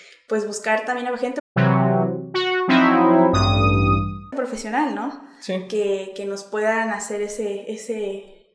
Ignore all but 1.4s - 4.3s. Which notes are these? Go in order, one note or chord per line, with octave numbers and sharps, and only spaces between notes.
C3 E3 F#3
F#4
F3 F#3 C4 D#4 E4
A1 G2 D#6